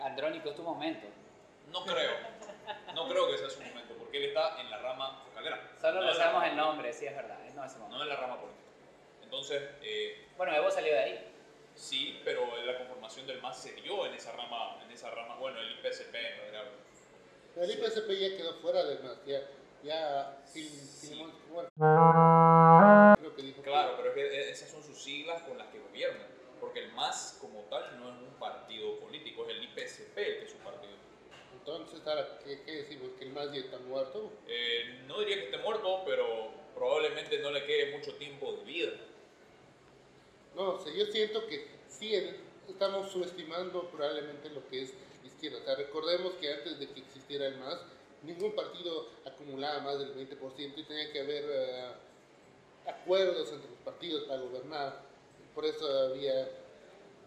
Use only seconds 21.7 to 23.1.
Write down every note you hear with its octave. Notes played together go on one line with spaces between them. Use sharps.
D#3
E3
E3
G#3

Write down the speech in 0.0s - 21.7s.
Andrónico, es tu momento. No creo, no creo que sea su momento, porque él está en la rama calera. Solo no le sabemos el nombre, sí, es verdad. No, política, momento. No en la rama política. Entonces, eh, Bueno, Evo salió de ahí. Sí, pero la conformación del MAS se dio en esa rama, en esa rama, bueno, el IPSP en realidad. El IPSP ya quedó fuera del MAS, ya, ya Fil- Sí. Filemón Escobar